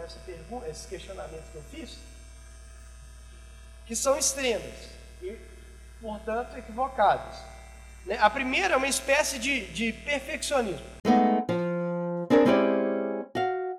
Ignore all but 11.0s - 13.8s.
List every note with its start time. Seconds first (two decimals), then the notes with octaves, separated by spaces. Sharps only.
11.05 G#3 A3 B3 D#4
11.49 F3
12.30 C4 D4 G#4 A#4 C#5
12.45 G#3 C4 C#4 E4 G4 D5
13.35 F#4 F5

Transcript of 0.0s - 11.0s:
essa pergunta, esses questionamentos que eu fiz, que são extremas e, portanto, equivocadas. Né? A primeira é uma espécie de, de perfeccionismo.